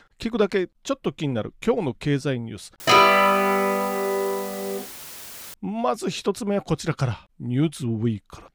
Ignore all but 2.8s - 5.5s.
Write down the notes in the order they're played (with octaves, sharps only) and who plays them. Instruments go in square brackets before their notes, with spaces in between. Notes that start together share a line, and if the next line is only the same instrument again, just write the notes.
[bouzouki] G3 B3 E4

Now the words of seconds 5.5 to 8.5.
まず一つ目はこちらから。ニューズウィークから。